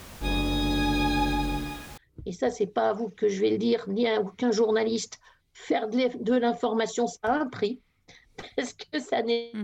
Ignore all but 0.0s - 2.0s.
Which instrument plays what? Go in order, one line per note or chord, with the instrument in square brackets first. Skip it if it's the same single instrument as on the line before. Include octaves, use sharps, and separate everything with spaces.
[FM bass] F#1 [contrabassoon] D2 [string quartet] G#5 D#6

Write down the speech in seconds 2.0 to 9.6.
et ça, c'est pas à vous que je vais le dire, ni à aucun journaliste, faire de l'information, ça a un prix, parce que ça mhm.